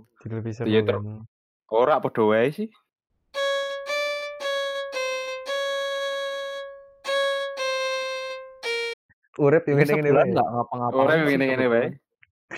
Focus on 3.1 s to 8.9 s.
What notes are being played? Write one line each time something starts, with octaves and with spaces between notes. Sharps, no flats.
C#5
D5
C#5
C5
C#5
C#5
C5
A#4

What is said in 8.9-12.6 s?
Urip yang Ini ngene-ngene sebulan wae. nggak ngapa-ngapain. Ora sih ngene-ngene wae.